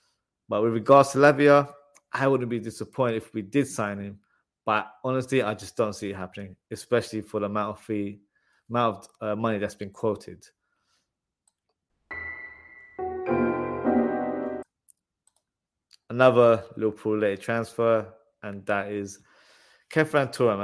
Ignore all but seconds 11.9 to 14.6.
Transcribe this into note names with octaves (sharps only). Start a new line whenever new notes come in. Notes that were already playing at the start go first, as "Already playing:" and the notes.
B6 C7
F#4
F1 B3 F4 G4 C5 D7
B3 C4 D4 D#4 F#4 G4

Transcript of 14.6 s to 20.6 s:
another Liverpool related transfer, and that is Khéphren Thuram.